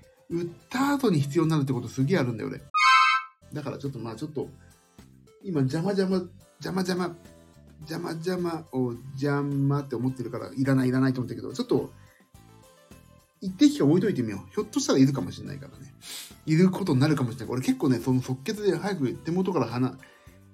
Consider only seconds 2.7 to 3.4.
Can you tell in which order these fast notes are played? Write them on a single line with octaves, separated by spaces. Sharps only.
D#6 C#7 C6 G6 E6